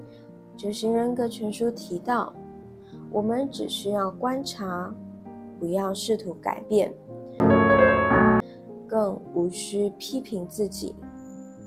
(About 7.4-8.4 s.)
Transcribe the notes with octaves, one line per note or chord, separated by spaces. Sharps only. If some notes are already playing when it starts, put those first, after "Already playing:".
Already playing: G#1 F#2 C#3 F3 A3
C#5
C#5
C5
C#5
B1 B2 F#3 A3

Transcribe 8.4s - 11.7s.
更无需批评自己。